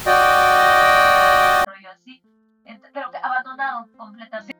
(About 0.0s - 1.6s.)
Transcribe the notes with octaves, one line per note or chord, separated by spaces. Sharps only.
F#4 D5 D#5 G5